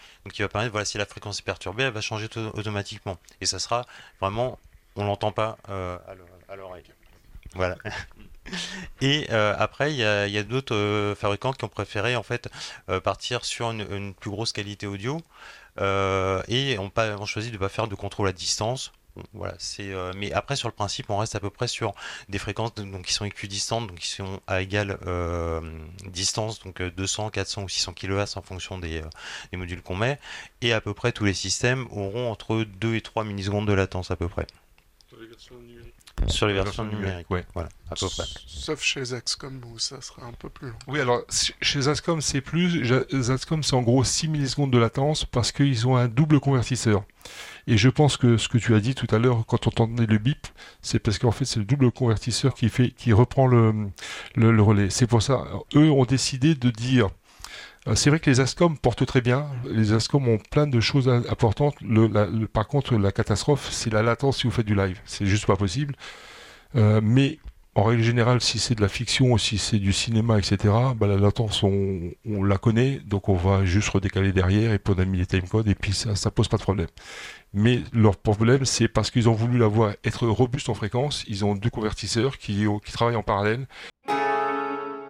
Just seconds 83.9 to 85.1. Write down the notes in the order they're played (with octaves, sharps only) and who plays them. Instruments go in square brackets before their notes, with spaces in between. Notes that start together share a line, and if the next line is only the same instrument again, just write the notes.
[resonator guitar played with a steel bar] C#3 A3 G#4 [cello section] C#4